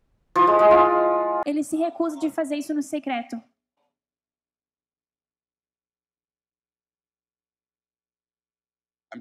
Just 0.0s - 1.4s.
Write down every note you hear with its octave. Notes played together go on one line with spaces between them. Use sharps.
F3
G#3
G#3
F4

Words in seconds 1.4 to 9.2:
ele se recusa de fazer isso no secreto. I'm